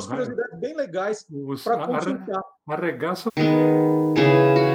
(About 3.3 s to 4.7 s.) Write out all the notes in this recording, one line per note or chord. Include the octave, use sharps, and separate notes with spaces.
D#3 G#3 B3
C#3 E3 B3 G#4
F#4